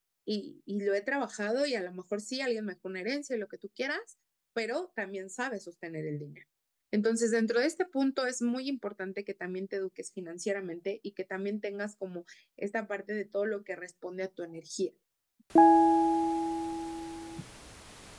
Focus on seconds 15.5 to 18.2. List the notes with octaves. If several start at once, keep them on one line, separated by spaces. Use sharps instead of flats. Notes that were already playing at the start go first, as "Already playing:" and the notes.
E4 G#5